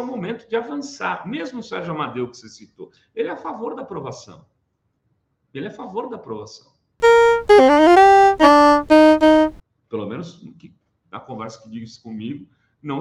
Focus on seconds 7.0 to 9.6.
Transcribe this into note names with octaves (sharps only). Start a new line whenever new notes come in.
A#4
G#4
C4
D4
D#4
F4
G4
D#4
D4
D#4
D#4